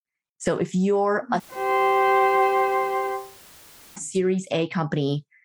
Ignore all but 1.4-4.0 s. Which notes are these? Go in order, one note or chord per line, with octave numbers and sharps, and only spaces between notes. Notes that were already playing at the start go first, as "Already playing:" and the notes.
G4 C5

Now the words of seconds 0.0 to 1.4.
So if you're a mm-hmm.